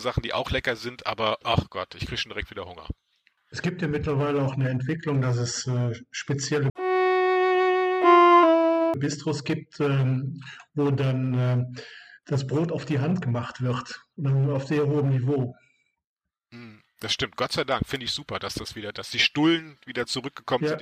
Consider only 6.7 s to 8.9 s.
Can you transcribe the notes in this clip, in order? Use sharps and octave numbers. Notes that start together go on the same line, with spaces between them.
F#4
F4
E4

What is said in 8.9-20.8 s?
Bistros gibt, ähm, wo dann äh, das Brot auf die Hand gemacht wird, auf sehr hohem Niveau. Das stimmt, Gott sei Dank, finde ich super, dass das wieder, dass die Stullen wieder zurückgekommen ja. sind